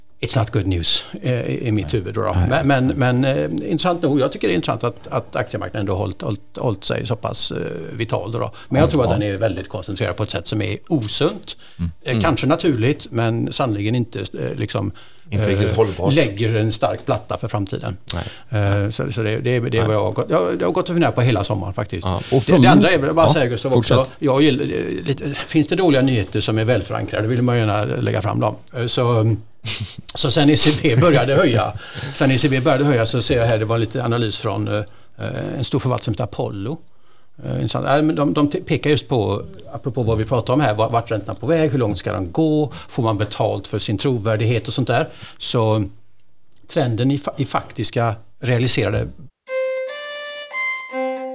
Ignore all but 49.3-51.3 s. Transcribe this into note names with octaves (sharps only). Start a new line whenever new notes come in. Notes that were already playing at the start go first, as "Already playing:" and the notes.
C5
D5
C6
C4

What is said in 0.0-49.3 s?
It's not good news eh, i i mitt huvud. Då, då. Men, men, men eh, intressant nog, jag tycker det är intressant att, att aktiemarknaden ändå hållit, hållit, hållit sig så pass eh, vital. Då, då. Men jag tror att den är väldigt koncentrerad på ett sätt som är osunt. Eh, Kanske naturligt men sannoliken inte eh, liksom, Inte riktigt hållbart. lägger en stark platta för framtiden. Nej. Eh, Så, så det, det, det är vad jag har gått, jag, jag har gått och funderat på hela sommaren faktiskt. Ja, och det, det andra är väl bara Ja, säga Gustav fortsätt. också. Jag gillar, eh, lite, finns det dåliga nyheter som är välförankrade vill man gärna lägga fram dem. Eh, Så, så sen ECB började höja, sen ECB började höja så ser jag här, det var lite analys från eh, en stor förvaltare som heter Apollo. Eh, intressant. Ja, men De, de pekar just på, apropå vad vi pratar om här, vart räntorna räntan på väg, hur långt ska den gå, får man betalt för sin trovärdighet och sånt där. Så trenden i, i faktiska realiserade